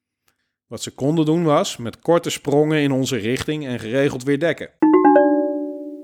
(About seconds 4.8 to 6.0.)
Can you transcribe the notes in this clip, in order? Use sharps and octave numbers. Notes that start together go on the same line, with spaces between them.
D#4
F#4
D4
D5